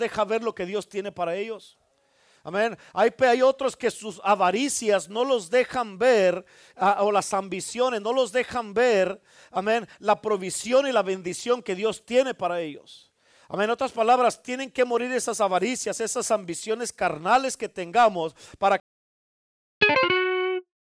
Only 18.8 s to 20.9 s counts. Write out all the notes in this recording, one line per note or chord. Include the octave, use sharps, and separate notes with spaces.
G#4
D4
C5
F4
F#4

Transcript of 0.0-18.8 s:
deja ver lo que Dios tiene para ellos. Amén. Hay, hay otros que sus avaricias no los dejan ver, ah, o las ambiciones no los dejan ver, amén, la provisión y la bendición que Dios tiene para ellos. Amén. En otras palabras, tienen que morir esas avaricias, esas ambiciones carnales que tengamos para